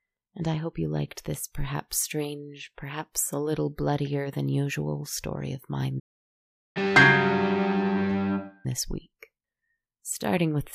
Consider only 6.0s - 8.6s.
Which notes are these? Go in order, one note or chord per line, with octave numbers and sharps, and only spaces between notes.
G3 D4
C#3 F#3 G6 C7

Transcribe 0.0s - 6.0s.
and I hope you liked this perhaps strange, perhaps a little bloodier than usual story of mine